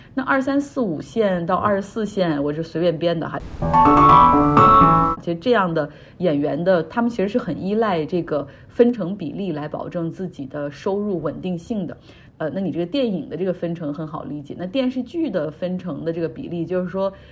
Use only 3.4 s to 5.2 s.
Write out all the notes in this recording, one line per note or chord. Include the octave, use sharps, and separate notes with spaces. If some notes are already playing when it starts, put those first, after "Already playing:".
E2
A5 C#6
D3 C#6 E6
C#6 E6
E2 B5 D6
D3
A2 C#6 E6
E3